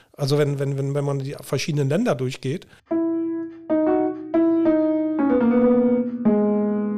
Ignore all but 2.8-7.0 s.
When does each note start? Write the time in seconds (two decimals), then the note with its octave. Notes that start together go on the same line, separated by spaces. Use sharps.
2.91 E4
3.70 D#4
3.86 F#4
4.34 E4
4.65 D#4
5.19 C#4
5.30 B3
5.40 A#3
5.51 B3
5.62 B3
6.25 G#3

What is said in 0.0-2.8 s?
Also wenn, wenn, wenn, wenn man die verschiedenen Länder durchgeht,